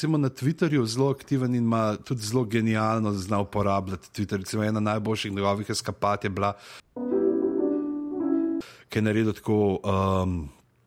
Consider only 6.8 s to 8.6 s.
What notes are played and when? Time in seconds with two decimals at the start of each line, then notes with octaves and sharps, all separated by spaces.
6.96 B3
7.11 E4 G4
7.27 G4 B4
7.42 E4 G4
7.58 D4 F#4
8.11 F#4
8.20 C#4 E4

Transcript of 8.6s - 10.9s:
ki je naredil tako. Um,